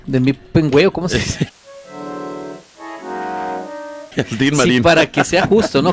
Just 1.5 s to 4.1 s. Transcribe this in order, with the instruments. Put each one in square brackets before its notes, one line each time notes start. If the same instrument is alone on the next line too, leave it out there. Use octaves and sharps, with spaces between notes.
[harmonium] C#5
E2 D3 F#3 C5 E5
E4 G#4 A4 C#5 D#5
F#3 G#3 A#3 C#4 D#4 F#4
D4 D#4